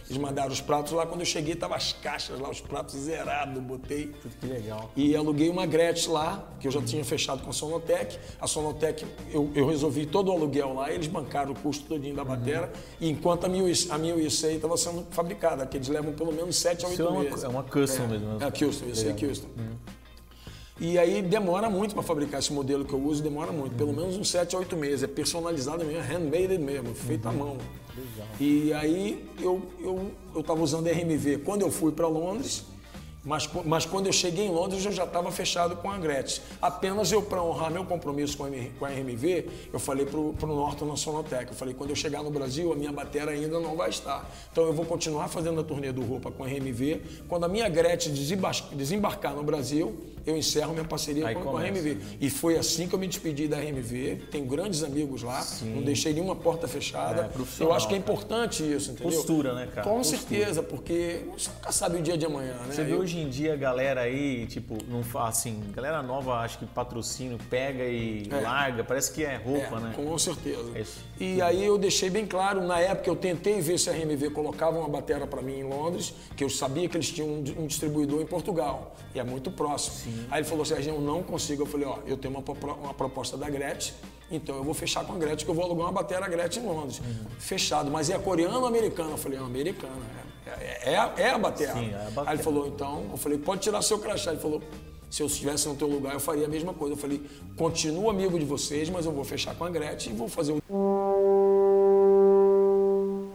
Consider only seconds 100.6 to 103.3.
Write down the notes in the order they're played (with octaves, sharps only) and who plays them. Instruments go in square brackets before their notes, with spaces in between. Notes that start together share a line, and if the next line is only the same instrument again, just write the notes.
[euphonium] G3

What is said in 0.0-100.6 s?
Eles mandaram os pratos lá. Quando eu cheguei, tava as caixas lá, os pratos zerados, botei. Que legal. E aluguei uma Gretsch lá, que eu já tinha fechado com a Sonotec. A Sonotec, eu, eu resolvi todo o aluguel lá, eles bancaram o custo todinho da bateria. Uhum. E enquanto a minha, a minha USA estava sendo fabricada que eles levam pelo menos 7 a 8 Isso meses. É uma, é uma custom é, mesmo. Né? É custom, isso é custom. Hum. E aí demora muito para fabricar esse modelo que eu uso, demora muito, pelo uhum. menos uns 7 a 8 meses. É personalizado mesmo, é handmade mesmo, feito uhum. à mão. Legal. E aí eu eu eu estava usando RMV. Quando eu fui para Londres, mas, mas quando eu cheguei em Londres, eu já estava fechado com a Gretchen. Apenas eu, para honrar meu compromisso com a, com a RMV, eu falei para o Norton na Sonotec, eu falei, quando eu chegar no Brasil, a minha bateria ainda não vai estar. Então eu vou continuar fazendo a turnê do Roupa com a RMV. Quando a minha Gretchen desembarcar no Brasil, eu encerro minha parceria com, com, a RMV. Né? E foi assim que eu me despedi da RMV. Tenho grandes amigos lá, Sim. não deixei nenhuma porta fechada. É, eu acho que é importante isso, entendeu? Postura, né, cara? Com Postura. certeza, porque você nunca sabe o dia de amanhã, né? Você vê eu... hoje em dia a galera aí, tipo, não assim, galera nova, acho que patrocínio, pega e é. larga, parece que é roupa, é, né? Com certeza. É e aí eu deixei bem claro, na época eu tentei ver se a RMV colocava uma bateria para mim em Londres, que eu sabia que eles tinham um distribuidor em Portugal, e é muito próximo. Sim. Aí ele falou, Serginho, eu não consigo. Eu falei, ó, eu tenho uma, uma proposta da Gretchen, então eu vou fechar com a Gretchen, que eu vou alugar uma bateria Gretchen em Londres. Uhum. Fechado. Mas é coreano ou americano? Eu falei, é americana. É, é, é, é a bateria. Sim, é a bateria. Aí ele falou, então, eu falei, pode tirar seu crachá. Ele falou, se eu estivesse no teu lugar, eu faria a mesma coisa. Eu falei, continuo amigo de vocês, mas eu vou fechar com a Gretchen e vou fazer o